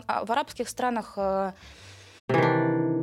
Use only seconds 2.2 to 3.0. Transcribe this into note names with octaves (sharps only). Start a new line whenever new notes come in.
C3 D#3 E3 D4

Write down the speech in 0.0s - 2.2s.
а, в арабских странах э,